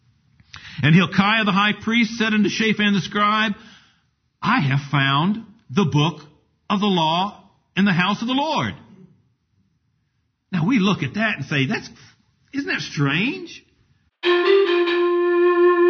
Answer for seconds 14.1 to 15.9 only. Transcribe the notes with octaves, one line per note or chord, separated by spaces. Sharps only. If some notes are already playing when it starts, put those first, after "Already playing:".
F4
G4
F4
F4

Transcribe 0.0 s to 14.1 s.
And Hilkiah the high priest said unto Shaphan the scribe, I have found the book of the law in the house of the Lord. Now we look at that and say, that's, isn't that strange?